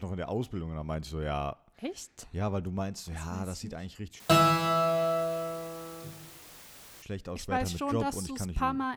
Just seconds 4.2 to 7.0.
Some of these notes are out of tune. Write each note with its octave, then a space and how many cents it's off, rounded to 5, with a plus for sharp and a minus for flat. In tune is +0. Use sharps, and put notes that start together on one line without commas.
E3 +0 E5 +0